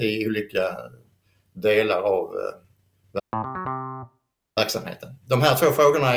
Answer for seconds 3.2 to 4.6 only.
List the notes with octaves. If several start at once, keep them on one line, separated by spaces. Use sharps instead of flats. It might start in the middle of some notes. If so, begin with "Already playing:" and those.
A2
C3
F#3
C3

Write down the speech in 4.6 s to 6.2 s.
verksamheten. De här två frågorna